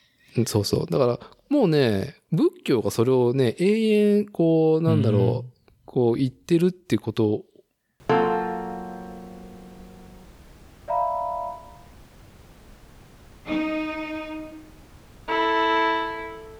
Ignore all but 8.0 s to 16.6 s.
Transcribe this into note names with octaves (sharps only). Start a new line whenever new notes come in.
F#3 A#3 C4 F4 A4
D5 E5 F5 A#5 B5
D#4
E4 A4